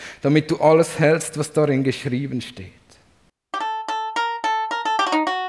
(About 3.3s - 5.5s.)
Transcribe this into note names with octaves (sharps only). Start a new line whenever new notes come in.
G4
A4
A4
A#4
A4
A#4
A4
G4
F#4
D#4
F#4